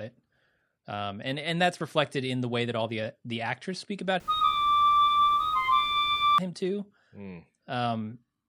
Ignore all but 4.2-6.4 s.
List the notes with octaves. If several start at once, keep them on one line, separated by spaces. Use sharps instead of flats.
D#6
D6
D#6
C6
D6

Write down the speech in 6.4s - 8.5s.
him too. Mm. Um,